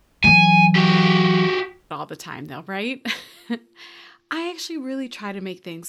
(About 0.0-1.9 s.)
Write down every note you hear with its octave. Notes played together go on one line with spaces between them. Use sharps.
E3 F#3 G#5
F#4 G4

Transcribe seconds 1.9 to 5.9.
all the time, though, right? I actually really try to make things